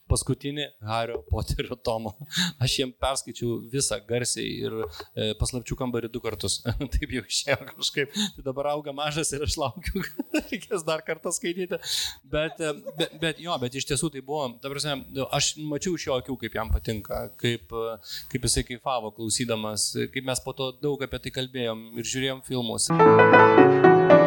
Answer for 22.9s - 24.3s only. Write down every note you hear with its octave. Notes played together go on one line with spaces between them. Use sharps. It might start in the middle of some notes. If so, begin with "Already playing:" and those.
Already playing: E3
A4
A2
B4
A2 B4
A4
C#3 F#4
E3 F#4
E3 D4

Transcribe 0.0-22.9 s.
Paskutinį Hario Poterio tomą. Aš jiem perskaičiau visą garsiai ir e, paslapčių kambarį du kartus. Taip jau išėjo kažkaip. Tai dabar auga mažas ir aš laukiu, reikės dar kartą skaityti. Bet, e, bet, bet jo, bet iš tiesų tai buvo, ta prasme, aš mačiau iš jo akių, kaip jam patinka, kaip, kaip jisai kaifavo klausydamas, kaip mes po to daug apie tai kalbėjom ir žiūrėjom filmus